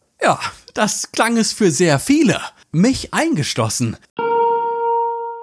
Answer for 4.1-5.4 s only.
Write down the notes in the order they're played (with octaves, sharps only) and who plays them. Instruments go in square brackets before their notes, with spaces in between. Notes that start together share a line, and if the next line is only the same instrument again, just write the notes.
[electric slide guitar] A#4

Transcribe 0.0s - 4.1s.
Ja, das klang es für sehr viele, mich eingeschlossen.